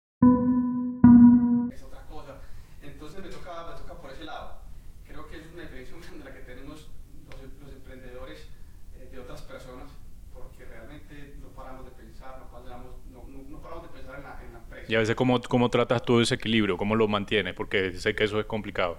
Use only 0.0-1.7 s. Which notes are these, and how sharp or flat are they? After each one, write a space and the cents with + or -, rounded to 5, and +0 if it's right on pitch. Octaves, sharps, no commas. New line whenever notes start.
B3 +10
B3 -45